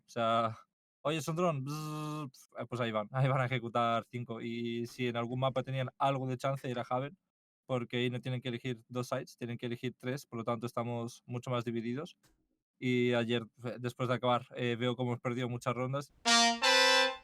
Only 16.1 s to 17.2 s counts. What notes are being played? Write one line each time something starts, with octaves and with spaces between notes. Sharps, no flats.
A#3
C4 B4 A5